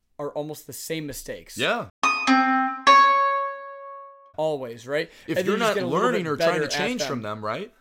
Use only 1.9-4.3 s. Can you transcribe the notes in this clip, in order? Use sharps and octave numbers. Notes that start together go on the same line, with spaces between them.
D#6
C4
C#5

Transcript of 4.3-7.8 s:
always right. If And you're not learning or trying to change from them, right?